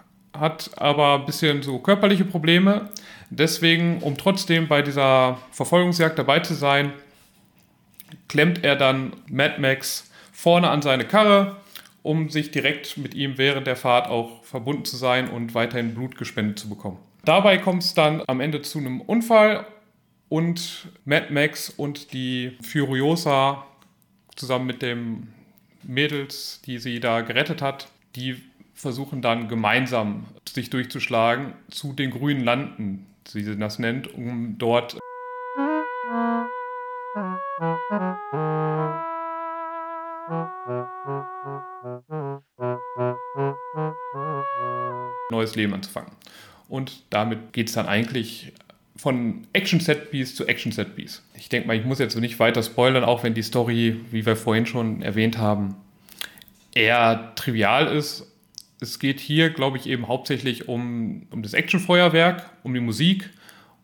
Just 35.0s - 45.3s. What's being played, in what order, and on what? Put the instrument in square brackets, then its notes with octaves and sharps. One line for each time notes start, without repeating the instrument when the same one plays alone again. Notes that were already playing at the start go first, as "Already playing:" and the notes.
Already playing: [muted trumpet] B4
[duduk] C#4
D#4
A#3
G#3
[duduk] F#3 [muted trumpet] C#5
[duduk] E3 [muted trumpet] B4
[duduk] G#3
[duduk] F#3 [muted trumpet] G#4
[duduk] C#3
D#3
[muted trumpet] E4
[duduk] E3 [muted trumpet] F#4
[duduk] B2
C#3
C#3
B2
D#3
C#3
[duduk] B2 [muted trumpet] B4
[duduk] B2
C#3
D#3
[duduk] C#3 [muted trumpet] C#5
[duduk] D#3
C#3
B2
[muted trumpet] B4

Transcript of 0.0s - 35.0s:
hat aber ein bisschen so körperliche Probleme. Deswegen, um trotzdem bei dieser Verfolgungsjagd dabei zu sein, klemmt er dann Mad Max vorne an seine Karre, um sich direkt mit ihm während der Fahrt auch verbunden zu sein und weiterhin Blut gespendet zu bekommen. Dabei kommt es dann am Ende zu einem Unfall und Mad Max und die Furiosa zusammen mit dem Mädels, die sie da gerettet hat, die versuchen dann gemeinsam sich durchzuschlagen zu den grünen Landen, wie sie das nennt, um dort